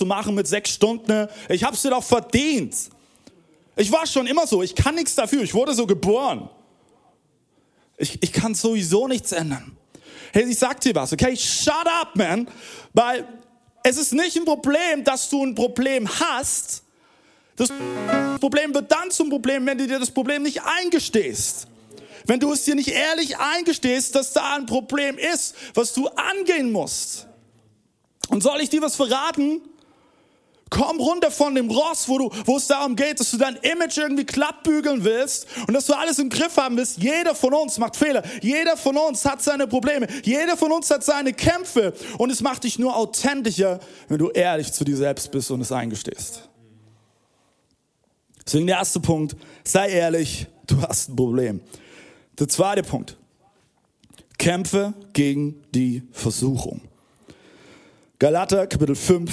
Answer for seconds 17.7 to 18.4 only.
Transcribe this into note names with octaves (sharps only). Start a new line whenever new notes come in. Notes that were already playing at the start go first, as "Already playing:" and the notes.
Already playing: C#4
B2
G#3
E5
C#3 C#4 C#5